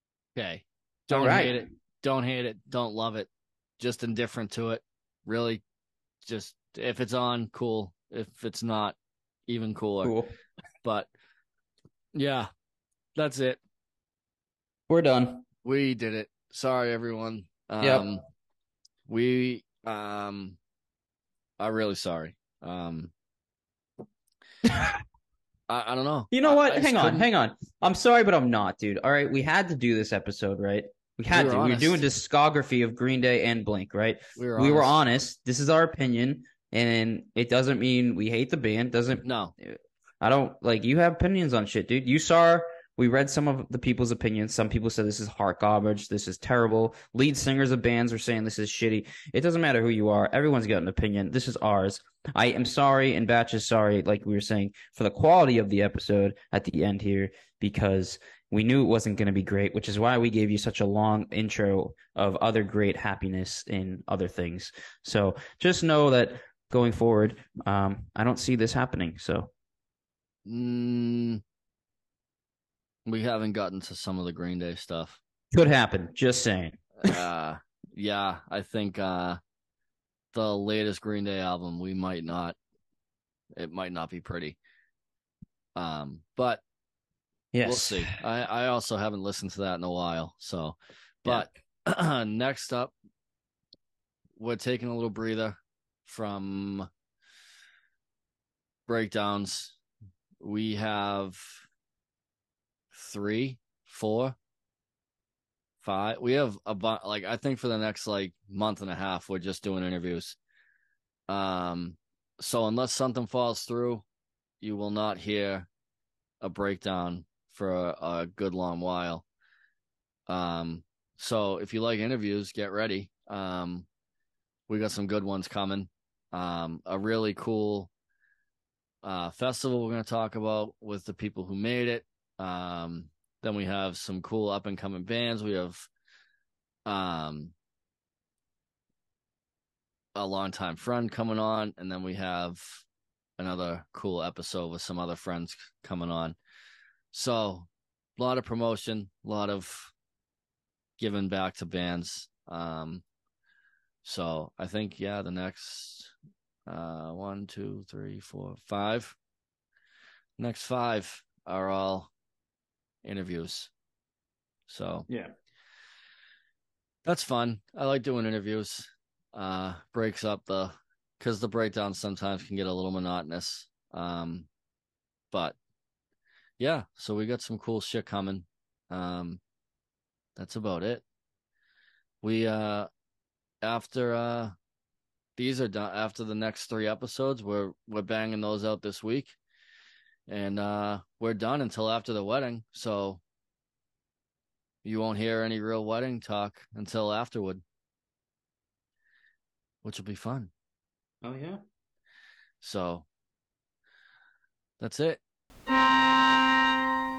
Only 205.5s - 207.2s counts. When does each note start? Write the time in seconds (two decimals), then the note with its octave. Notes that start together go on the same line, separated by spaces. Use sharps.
205.69 C4 A#5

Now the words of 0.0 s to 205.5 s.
Okay. Don't right. hate it. Don't hate it. Don't love it. Just indifferent to it. Really, just if it's on, cool. If it's not, even cooler. Cool. But yeah, that's it. We're done. We did it. Sorry, everyone. Um, Yep. We, um, I'm really sorry. Um, I, I don't know. You know what? I hang on, couldn't- hang on. I'm sorry, but I'm not, dude. All right, we had to do this episode, right? We had We to. We were doing discography of Green Day and Blink, right? We were, we were honest. honest. This is our opinion, and it doesn't mean we hate the band. Doesn't No, I don't like you have opinions on shit, dude. You saw we read some of the people's opinions. Some people said this is heart garbage. This is terrible. Lead singers of bands are saying this is shitty. It doesn't matter who you are. Everyone's got an opinion. This is ours. I am sorry, and Batch is sorry, like we were saying, for the quality of the episode at the end here, because we knew it wasn't going to be great, which is why we gave you such a long intro of other great happiness in other things. So just know that going forward, um, I don't see this happening. So mm, we haven't gotten to some of the Green Day stuff. could happen. Just saying. uh, yeah, I think uh, the latest Green Day album, we might not, it might not be pretty. Um, but Yes. We'll see. I, I also haven't listened to that in a while. So, but next up, we're taking a little breather from breakdowns. We have three, four, five. We have a bunch. Like I think for the next like month and a half, we're just doing interviews. Um, so unless something falls through, you will not hear a breakdown for a, a good long while. Um, so if you like interviews, get ready. Um, we got some good ones coming. Um, a really cool uh festival we're going to talk about with the people who made it. Um, then we have some cool up and coming bands. We have um a longtime friend coming on, and then we have another cool episode with some other friends coming on. So, a lot of promotion, a lot of giving back to bands. Um, so I think yeah, the next uh one, two, three, four, five. next five are all interviews. So Yeah. that's fun. I like doing interviews. Uh, breaks up the because the breakdowns sometimes can get a little monotonous. Um, but yeah, so we got some cool shit coming. Um, that's about it. We uh after uh these are done after the next three episodes, we're we're banging those out this week. And uh we're done until after the wedding. So you won't hear any real wedding talk until afterward. Which will be fun. Oh yeah. So that's it.